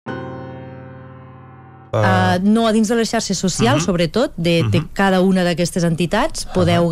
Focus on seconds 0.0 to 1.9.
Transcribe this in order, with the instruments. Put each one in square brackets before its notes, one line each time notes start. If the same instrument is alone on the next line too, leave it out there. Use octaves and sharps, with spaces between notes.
[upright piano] F#2 A2 C3 C5 F#6